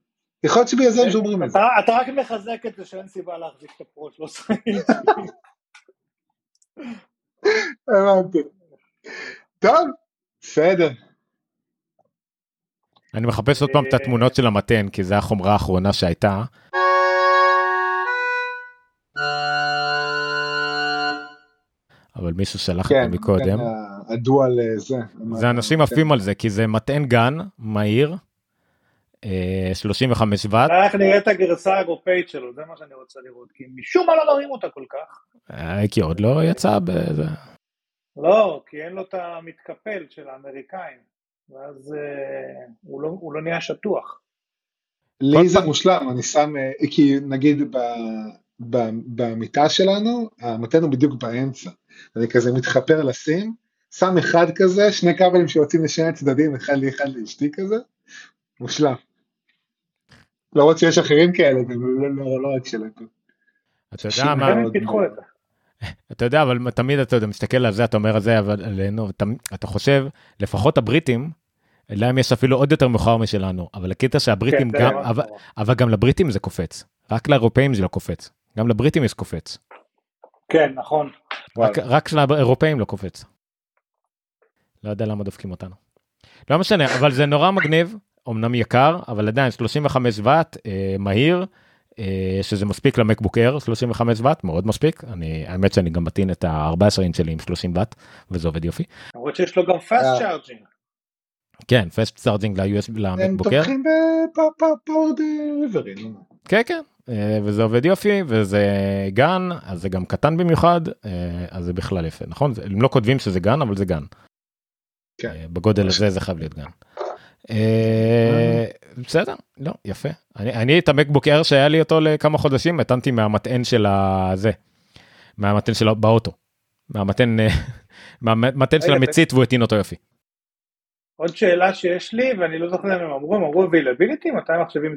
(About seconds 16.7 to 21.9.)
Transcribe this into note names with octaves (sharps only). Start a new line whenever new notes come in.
F#4 C#5 G#5 A#5
B4
D3 F6 F#6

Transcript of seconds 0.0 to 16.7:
יכול להיות שבגלל זה הם שומרים את זה. אתה רק מחזק את זה שאין סיבה להחזיק את הפרו 13. הבנתי. טוב, בסדר. אני מחפש עוד פעם את התמונות של המתן, כי זה החומרה האחרונה שהייתה,